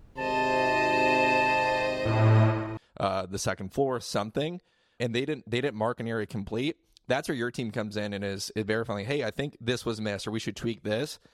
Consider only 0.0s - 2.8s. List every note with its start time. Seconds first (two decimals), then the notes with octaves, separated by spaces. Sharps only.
0.18 G#1 C3 C5 D#5 A5
2.05 A2